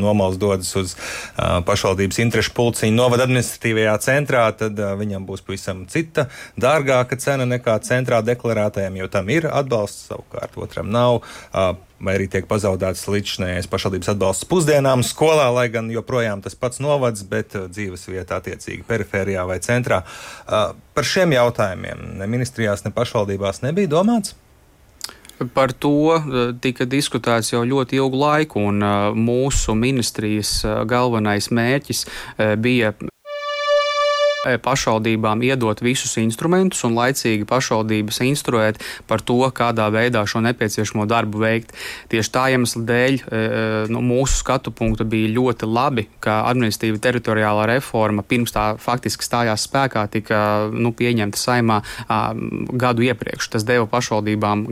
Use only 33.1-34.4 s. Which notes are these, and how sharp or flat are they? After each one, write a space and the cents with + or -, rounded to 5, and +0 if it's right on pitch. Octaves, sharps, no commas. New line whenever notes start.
D5 -15